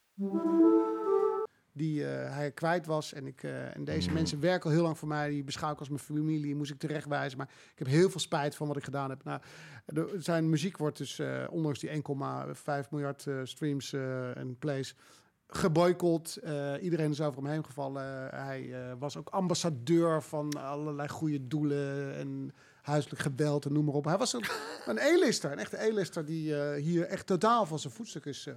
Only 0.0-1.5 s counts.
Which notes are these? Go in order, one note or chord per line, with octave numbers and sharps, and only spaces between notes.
G3
E4
E4
A4
G4
A4